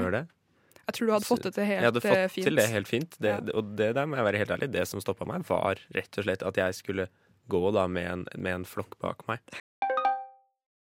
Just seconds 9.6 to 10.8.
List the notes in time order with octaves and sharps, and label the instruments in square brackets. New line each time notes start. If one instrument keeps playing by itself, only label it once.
[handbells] G5
C5
D#6
G5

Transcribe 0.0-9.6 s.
gjøre det. Jeg tror du hadde fått det til helt fint. Jeg hadde eh, fått fint. til det helt fint. Det, Ja. Og det der må jeg være helt ærlig, det som stoppa meg, var rett og slett at jeg skulle gå da med en, med en flokk bak meg.